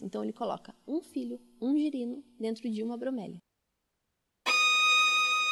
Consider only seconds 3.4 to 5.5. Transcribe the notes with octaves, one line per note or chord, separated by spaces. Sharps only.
D#6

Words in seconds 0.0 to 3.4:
Então ele coloca um filho, um girino dentro de uma bromélia.